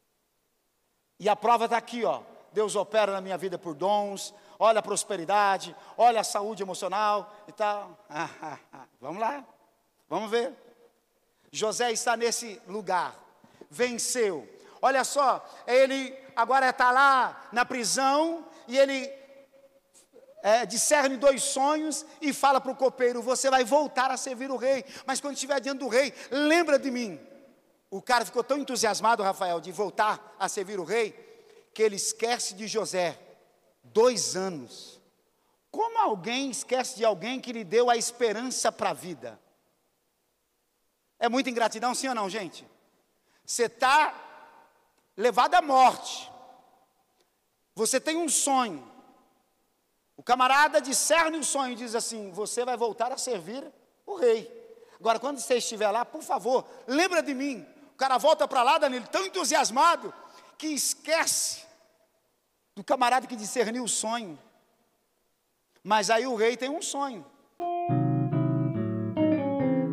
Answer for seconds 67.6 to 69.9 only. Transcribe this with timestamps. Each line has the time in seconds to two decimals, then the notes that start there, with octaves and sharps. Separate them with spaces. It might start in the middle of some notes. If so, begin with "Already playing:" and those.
Already playing: F4
67.89 C3 D#3 F#3
68.32 C3 D#3 F#3 E4
68.75 A2 F#3
69.17 A2 F#3 D#4
69.32 D4
69.38 C#4
69.60 C#3 E3 C4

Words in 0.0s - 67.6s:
E a prova está aqui, ó. Deus opera na minha vida por dons, olha a prosperidade, olha a saúde emocional e tal. vamos lá, vamos ver. José está nesse lugar, venceu. Olha só, ele agora está lá na prisão e ele é, discerne dois sonhos e fala para o copeiro: Você vai voltar a servir o rei, mas quando estiver diante do rei, lembra de mim. O cara ficou tão entusiasmado, Rafael, de voltar a servir o rei, que ele esquece de José. Dois anos. Como alguém esquece de alguém que lhe deu a esperança para a vida? É muita ingratidão, sim ou não, gente? Você está levado à morte. Você tem um sonho. O camarada discerne o sonho e diz assim: Você vai voltar a servir o rei. Agora, quando você estiver lá, por favor, lembra de mim. Cara volta para lá, Danilo, tão entusiasmado, que esquece do camarada que discerniu o sonho. Mas aí o rei tem um sonho.